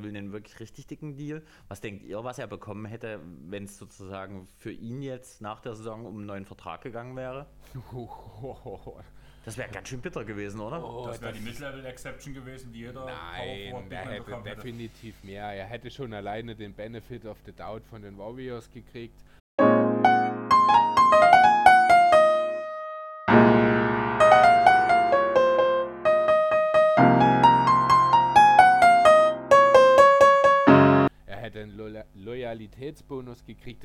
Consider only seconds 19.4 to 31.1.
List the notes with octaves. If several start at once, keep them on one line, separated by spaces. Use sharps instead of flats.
A#2 G#3 C4 D#4 C#5
F#5
C6
G#5
A#5
C6
D#5
F5
F#5
G#5
F#5
F5
D#5
C2 A#2 G#3
D#5
F#5
F5
F#5
F5
C#5
C5
C5
D#5
D#5
D#5
D#5
C2 C3 F3 A#3 D#4 F5
G#5
A#5
C6
C6
A#5
G#5
F#5
F5
D#5
C#5
C5
C#5
C#5
C#5
F#2 C#3 G#3